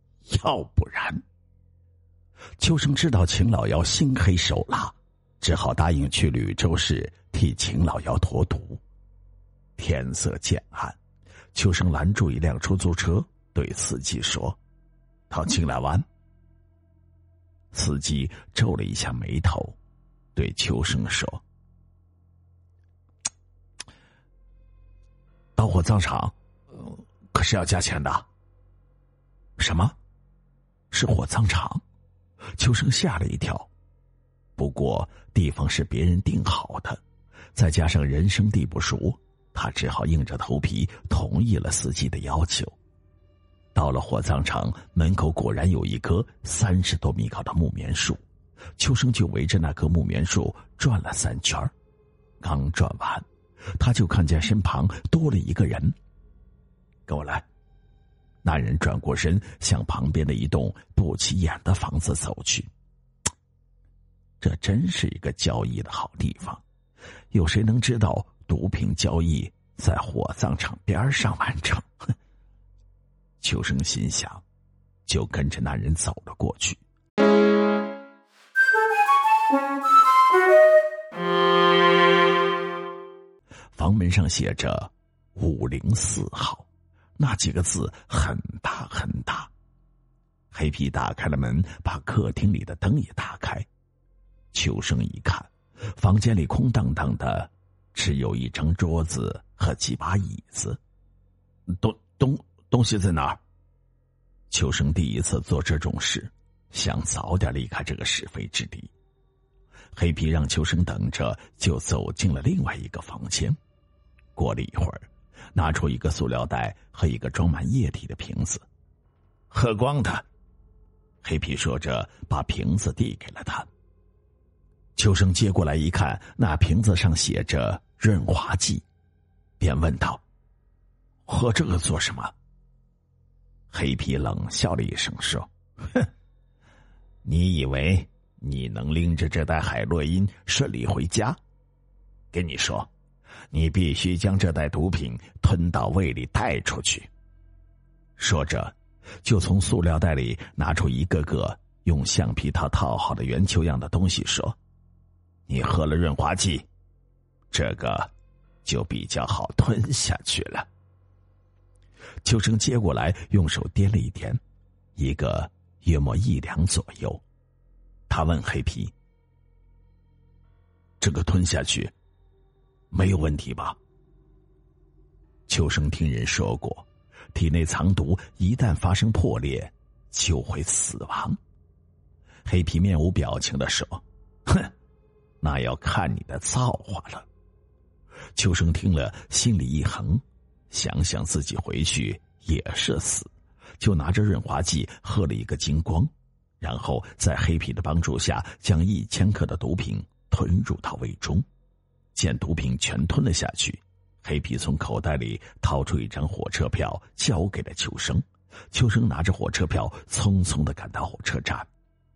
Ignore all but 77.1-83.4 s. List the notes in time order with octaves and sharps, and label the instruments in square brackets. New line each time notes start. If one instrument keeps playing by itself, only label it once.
[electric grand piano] G#3 C#4 E4
[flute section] G6
A4
G#5
C#6
A5
C#4
E6
C6
F#4
D#5
[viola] F3 G4